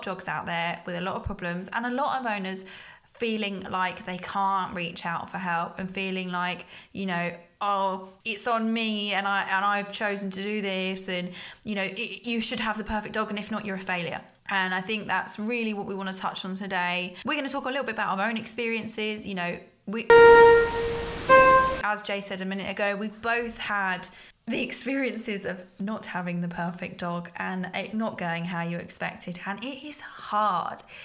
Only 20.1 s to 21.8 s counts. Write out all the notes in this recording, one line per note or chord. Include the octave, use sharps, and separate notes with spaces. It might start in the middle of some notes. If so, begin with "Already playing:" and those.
Already playing: A#4
C5